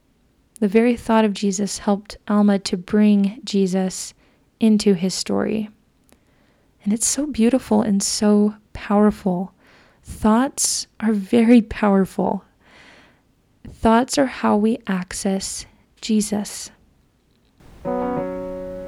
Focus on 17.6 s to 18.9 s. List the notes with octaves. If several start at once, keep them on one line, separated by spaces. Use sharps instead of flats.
F#3 B3
C#4
F#3